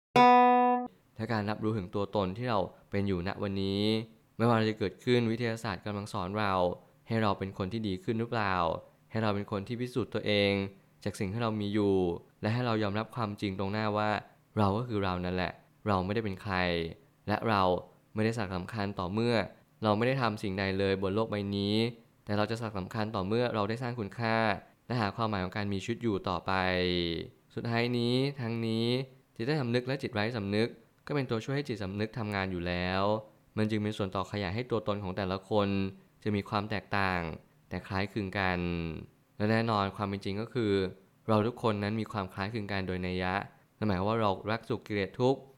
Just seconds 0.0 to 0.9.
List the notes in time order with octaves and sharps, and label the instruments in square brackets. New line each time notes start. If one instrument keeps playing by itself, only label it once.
[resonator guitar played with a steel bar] B3